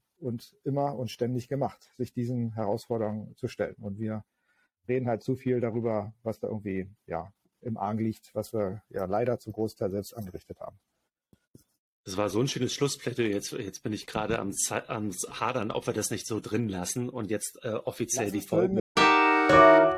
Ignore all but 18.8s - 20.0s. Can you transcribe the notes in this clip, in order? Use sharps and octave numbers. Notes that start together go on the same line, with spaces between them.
D#4 G4 A#4 E5 F#5 A5
D#3 E4 F#4 C#5 D6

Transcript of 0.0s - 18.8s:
und immer und ständig gemacht, sich diesen Herausforderungen zu stellen. Und wir reden halt zu viel darüber, was da irgendwie ja im Argen liegt, was wir ja leider zum Großteil selbst angerichtet haben. Das war so ein schönes Schlussplädoyer. Jetzt, jetzt bin ich gerade am, am Hadern, ob wir das nicht so drin lassen und jetzt äh, offiziell die Folge.